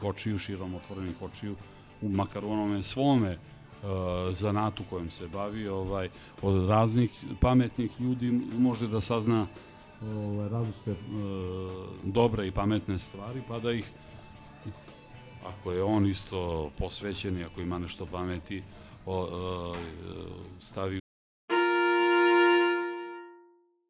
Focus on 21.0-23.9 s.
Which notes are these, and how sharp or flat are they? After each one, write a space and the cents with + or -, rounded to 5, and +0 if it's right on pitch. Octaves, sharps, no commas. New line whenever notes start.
F4 +0 A#4 +0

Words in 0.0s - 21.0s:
očiju, širom otvorenih očiju, makar u onome svome zanatu kojim se bavi, ovaj, od raznih pametnih ljudi može da sazna ovaj, različite uh, dobre i pametne stvari, pa da ih ako je on isto posvećen i ako ima nešto pameti, o, uh, stavi